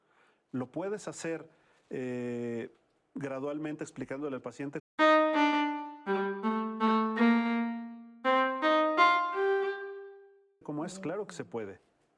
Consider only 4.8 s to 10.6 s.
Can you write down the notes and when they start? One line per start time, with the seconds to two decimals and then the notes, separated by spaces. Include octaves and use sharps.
4.99 D#4
5.34 D4
6.07 G3
6.44 A3
6.81 A3
7.17 A#3
8.25 C4
8.62 D#4
8.98 F4
9.34 G4